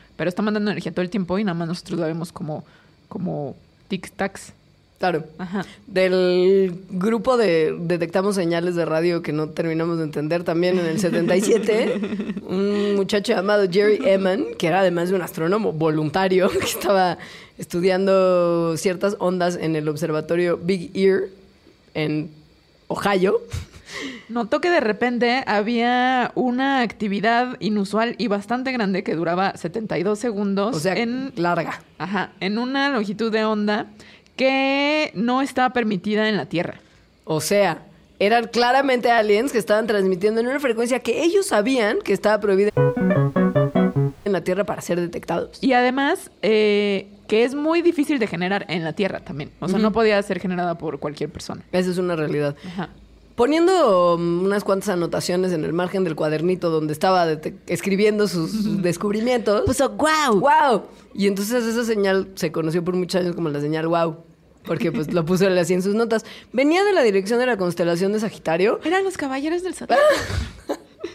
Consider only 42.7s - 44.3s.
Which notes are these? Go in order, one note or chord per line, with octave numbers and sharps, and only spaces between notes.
C#3 B4
F#3 B3
D5
C#3 C#5
F#3 B3 C#5
C#3 D5
F#3 B3 E5
C#3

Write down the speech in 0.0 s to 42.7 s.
Pero está mandando energía todo el tiempo y nada más nosotros la vemos como, como tic-tacs. Claro. Ajá. Del grupo de detectamos señales de radio que no terminamos de entender también en el 77, un muchacho llamado Jerry Eman, que era además de un astrónomo voluntario, que estaba estudiando ciertas ondas en el observatorio Big Ear en Ohio. Notó que de repente había una actividad inusual y bastante grande que duraba 72 segundos O sea, en, larga. ajá, en una longitud de onda que no estaba permitida en la Tierra. O sea, eran claramente aliens que estaban transmitiendo en una frecuencia que ellos sabían que estaba prohibida